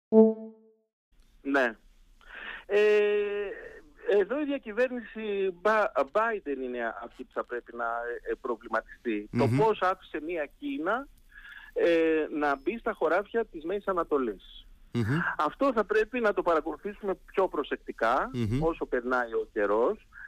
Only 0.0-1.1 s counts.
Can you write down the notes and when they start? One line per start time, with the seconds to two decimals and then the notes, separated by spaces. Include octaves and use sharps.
0.13 A3